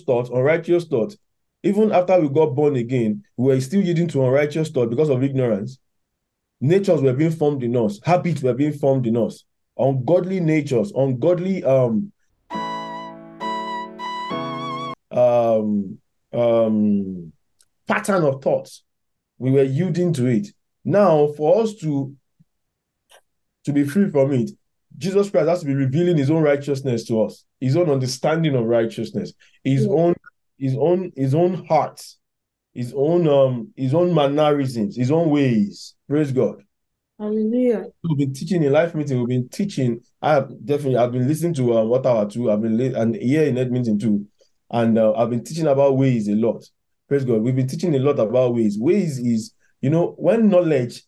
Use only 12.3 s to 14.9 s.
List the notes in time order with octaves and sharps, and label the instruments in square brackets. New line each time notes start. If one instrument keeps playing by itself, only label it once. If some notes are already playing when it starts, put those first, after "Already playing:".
[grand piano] E3 A3 C#4 E4 [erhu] B5
[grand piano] F#3 A3 E4 [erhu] B5
[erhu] B5
[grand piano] C#3 E3 B3 E4 [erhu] C#6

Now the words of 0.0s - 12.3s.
thoughts, unrighteous thoughts. Even after we got born again, we were still yielding to unrighteous thought because of ignorance. Natures were being formed in us, habits were being formed in us, ungodly natures, ungodly um